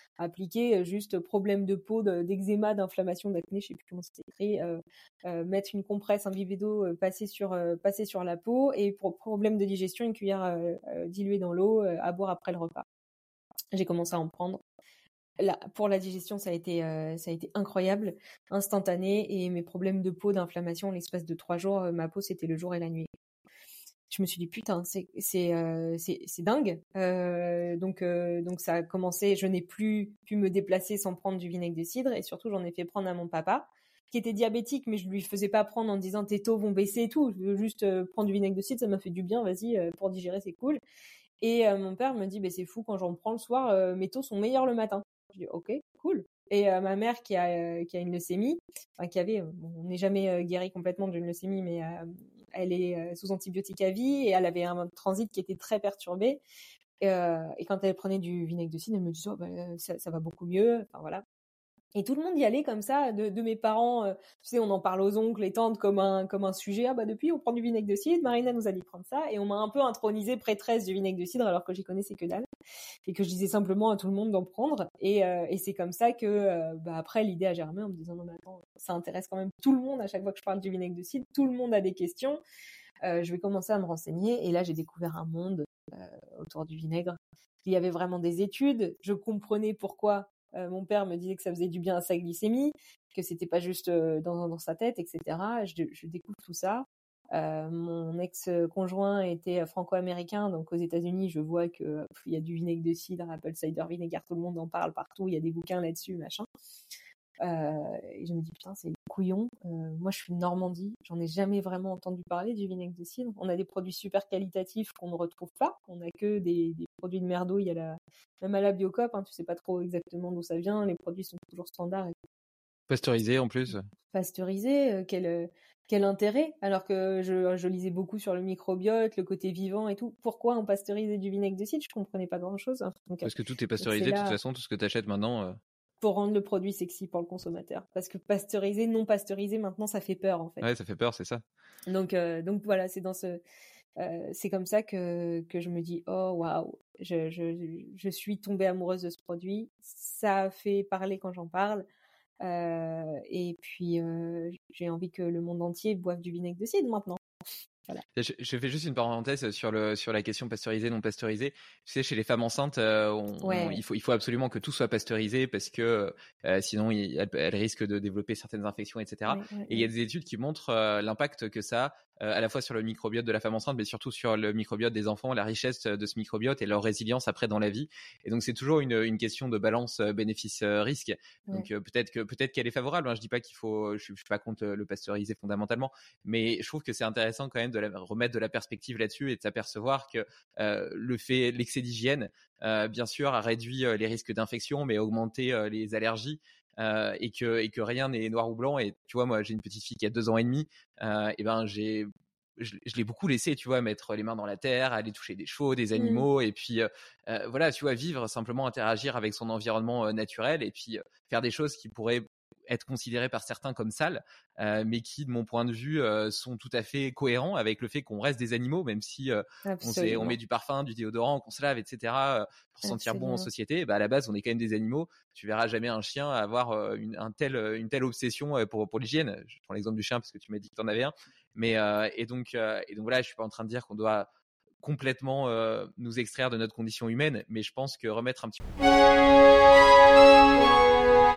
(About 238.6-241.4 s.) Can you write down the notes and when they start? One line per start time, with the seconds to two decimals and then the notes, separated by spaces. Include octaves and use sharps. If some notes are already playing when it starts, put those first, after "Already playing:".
238.82 C#4 G#4 F#5
239.72 B5
240.16 E6
240.61 B3 G#4 C#6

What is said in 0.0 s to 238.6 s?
appliquer euh, juste problème de peau, d'eczéma, d'inflammation, d'acné, je sais plus comment c'était écrit, mettre une compresse, un bivet d'eau, passer sur passer sur la peau et pour problème de digestion, une cuillère diluée dans l'eau à boire après le repas. J'ai commencé à en prendre pour la digestion, ça a été euh, ça a été incroyable, instantané et mes problèmes de peau, d'inflammation, l'espace de trois jours, euh, ma peau c'était le jour et la nuit. Je me suis dit putain, c'est c'est euh, c'est dingue. donc donc ça a commencé. Je n'ai plus pu me déplacer sans prendre du vinaigre de cidre et surtout j'en ai fait prendre à mon papa qui était diabétique, mais je lui faisais pas prendre en disant tes taux vont baisser et tout. Je veux juste prendre du vinaigre de cidre, ça m'a fait du bien. Vas-y pour digérer, c'est cool. Et mon père me dit, bah, c'est fou quand j'en prends le soir, mes taux sont meilleurs le matin. Je dis ok, cool. Et euh, ma mère qui a euh, qui a une leucémie, enfin qui avait, on n'est jamais euh, guéri complètement d'une leucémie, mais elle est sous antibiotiques à vie et elle avait un transit qui était très perturbé. Et quand elle prenait du vinaigre de cidre, elle me disait oh, bah, ça, ça va beaucoup mieux. Enfin voilà. Et tout le monde y allait comme ça, de, de mes parents. Euh, tu sais, on en parle aux oncles et tantes comme un comme un sujet. Ah bah depuis, on prend du vinaigre de cidre. Marina nous a dit prendre ça, et on m'a un peu intronisé prêtresse du vinaigre de cidre alors que j'y connaissais que dalle, et que je disais simplement à tout le monde d'en prendre. Et, euh, et c'est comme ça que euh, bah après l'idée a germé en me disant non mais attends, ça intéresse quand même tout le monde à chaque fois que je parle du vinaigre de cidre. Tout le monde a des questions. je vais commencer à me renseigner, et là j'ai découvert un monde autour du vinaigre. Il y avait vraiment des études. Je comprenais pourquoi euh, mon père me disait que ça faisait du bien à sa glycémie, que c'était pas juste euh, dans, dans sa tête, etc. Je, je découvre tout ça. Euh, mon ex-conjoint était franco-américain, donc aux États-Unis, je vois que il y a du vinaigre de cidre, apple cider vinegar, tout le monde en parle partout, il y a des bouquins là-dessus, machin. Euh, et je me dis putain c'est couillon. Euh, moi je suis de Normandie, j'en ai jamais vraiment entendu parler du vinaigre de cidre. On a des produits super qualitatifs qu'on ne retrouve pas. On a que des, des produits de merdo. Il y a la même à la Biocop, hein, tu sais pas trop exactement d'où ça vient. Les produits sont toujours standards. Et... Pasteurisé en plus. Pasteurisé, euh, quel quel intérêt? Alors que je, je lisais beaucoup sur le microbiote, le côté vivant et tout. Pourquoi on pasteurisait du vinaigre de cidre? Je comprenais pas grand chose. Hein. Parce que tout est pasteurisé de toute façon, tout ce que tu achètes maintenant pour rendre le produit sexy pour le consommateur. Parce que pasteurisé, non pasteurisé, maintenant ça fait peur en fait. Ouais, ça fait peur, c'est ça. Donc euh, donc voilà, c'est dans ce euh, c'est comme ça que que je me dis oh waouh, je, je je suis tombée amoureuse de ce produit. Ça fait parler quand j'en parle. Euh, et puis euh, j'ai envie que le monde entier boive du vinaigre de cidre maintenant. Je, je, fais juste une parenthèse sur le sur la question pasteurisée non pasteurisée. Tu sais, chez les femmes enceintes, euh, on, il faut il faut absolument que tout soit pasteurisé parce que euh, sinon elles, risquent de développer certaines infections, etc. et il y a des études qui montrent euh, l'impact que ça a à la fois sur le microbiote de la femme enceinte, mais surtout sur le microbiote des enfants, la richesse de ce microbiote et leur résilience après dans la vie. Et donc c'est toujours une, une question de balance bénéfice-risque. Donc peut-être que peut-être qu'elle est favorable. Hein. Je dis pas qu'il faut, je, je suis pas contre le pasteuriser fondamentalement, mais je trouve que c'est intéressant quand même de la, remettre de la perspective là-dessus et de s'apercevoir que euh, le fait, l'excès d'hygiène, euh, bien sûr, a réduit euh, les risques d'infection, mais a augmenté les allergies. Et que et que rien n'est noir ou blanc. Et tu vois moi j'ai une petite fille qui a deux ans et demi. Et ben j'ai je, l'ai beaucoup laissé, tu vois, mettre les mains dans la terre, aller toucher des chevaux, des mmh. animaux, et puis voilà, tu vois, vivre simplement, interagir avec son environnement naturel, et puis faire des choses qui pourraient être considérés par certains comme sales, euh, mais qui, de mon point de vue, euh, sont tout à fait cohérents avec le fait qu'on reste des animaux, même si euh, on, on, met du parfum, du déodorant, qu'on se lave, etc., pour sentir bon en société. Bah à la base, on est quand même des animaux. Tu verras jamais un chien avoir une, un tel, une telle obsession pour pour l'hygiène. Je prends l'exemple du chien parce que tu m'as dit que tu en avais un. Mais et donc et donc voilà, je suis pas en train de dire qu'on doit complètement euh, nous extraire de notre condition humaine, mais je pense que remettre un petit